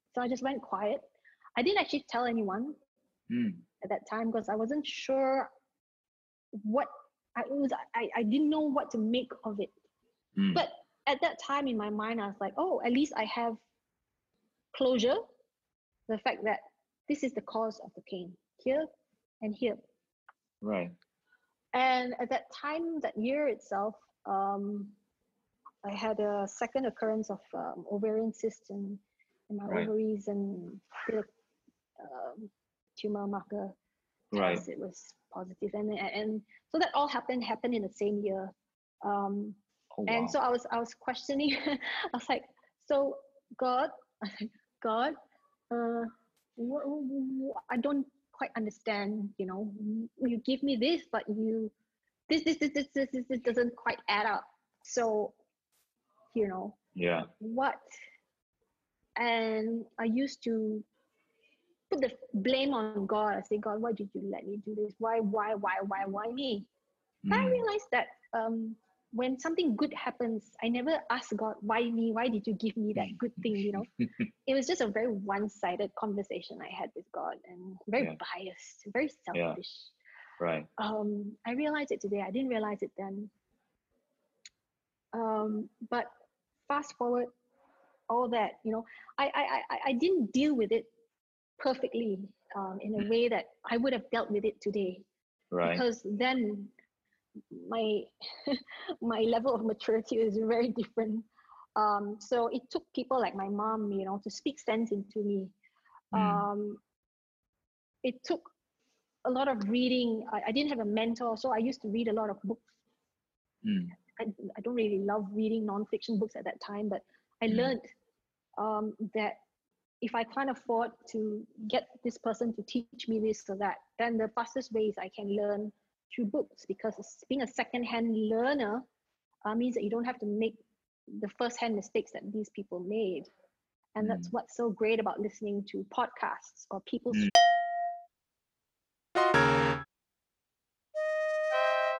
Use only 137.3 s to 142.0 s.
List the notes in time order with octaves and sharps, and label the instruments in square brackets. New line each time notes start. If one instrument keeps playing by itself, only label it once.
[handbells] F5
[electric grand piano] F4 F#4 D#5 C6
D#2 C#3 A#4 E6 G#6
[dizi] D#5
[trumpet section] C5 E5 G5